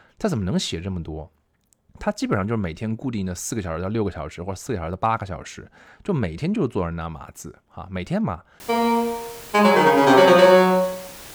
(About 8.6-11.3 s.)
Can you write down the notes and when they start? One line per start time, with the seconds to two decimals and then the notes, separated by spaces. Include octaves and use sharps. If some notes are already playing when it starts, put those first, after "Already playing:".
8.69 A#3
9.54 G#3
9.64 F#3
9.75 D#3
9.85 C#3
9.97 C#3
10.06 C3
10.17 F#3
10.27 F3
10.38 F#3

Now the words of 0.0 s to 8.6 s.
他怎么能写这么多？他基本上就是每天固定的四个小时到六个小时，或者四个小时到八个小时，就每天就坐着那码字啊，每天嘛，